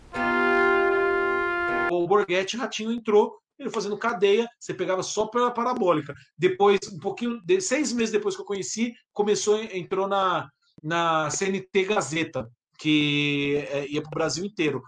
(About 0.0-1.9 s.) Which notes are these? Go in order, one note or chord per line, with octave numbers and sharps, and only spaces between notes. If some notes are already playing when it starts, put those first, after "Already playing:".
B3 D#4 F4 G4
F4
D#3 B3 D#4 G4